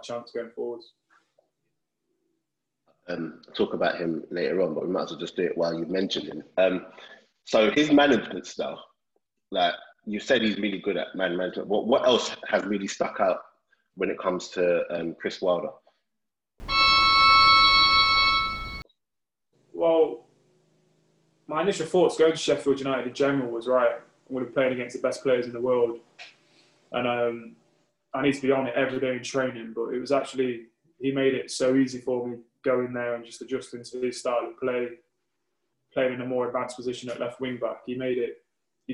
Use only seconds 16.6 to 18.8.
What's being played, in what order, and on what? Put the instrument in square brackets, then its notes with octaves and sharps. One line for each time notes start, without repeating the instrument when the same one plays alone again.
[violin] C#6 E6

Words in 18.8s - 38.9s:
Well, my initial thoughts going to Sheffield United in general was right. I'm going to be playing against the best players in the world, and um, I need to be on it every day in training. But it was actually he made it so easy for me going there and just adjusting to his style of play, playing in a more advanced position at left wing back. He made it. He